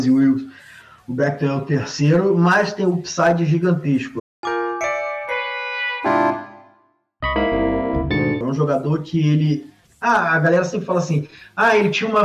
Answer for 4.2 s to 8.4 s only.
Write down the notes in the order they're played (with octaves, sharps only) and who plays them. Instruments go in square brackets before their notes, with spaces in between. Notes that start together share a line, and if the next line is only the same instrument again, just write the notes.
[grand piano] F4 A#4 [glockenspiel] G#5 D6 G6
[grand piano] D5 E5 [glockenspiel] C#7 D7
[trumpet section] B4 [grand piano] C#5 [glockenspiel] C7
[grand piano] G#2 C3 G4 [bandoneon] D4 E4 F4
[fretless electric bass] C2 C3 [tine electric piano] D#5 B5 C#6
[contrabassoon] G#2 [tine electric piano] A#3 E4 B5
[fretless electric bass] G1 [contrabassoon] C2
[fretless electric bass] F#1 D2 C#3
[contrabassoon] D2 [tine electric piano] G#2 A6 C#7 [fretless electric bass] B2 D3 D#3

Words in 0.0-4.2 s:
e o Wills. O Beckton é o terceiro, mas tem um upside gigantesco.